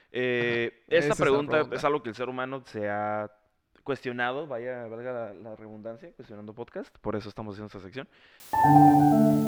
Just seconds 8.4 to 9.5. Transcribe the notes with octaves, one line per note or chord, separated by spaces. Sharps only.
A5
D3 G5
G5
D3 G5
F#5
A3 E5
E5